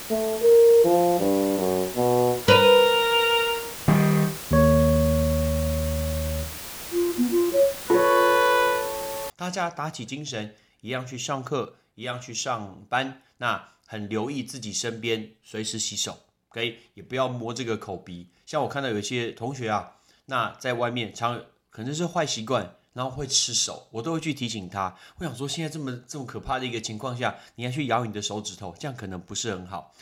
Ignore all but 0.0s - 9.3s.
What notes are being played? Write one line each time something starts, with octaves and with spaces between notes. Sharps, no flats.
A3
A#4
F3
G2
F#2
B2
A#4 B4
D#3 G3
D#2 C#5
F4
B3
F4
C#5
F4 A4 B4 C#5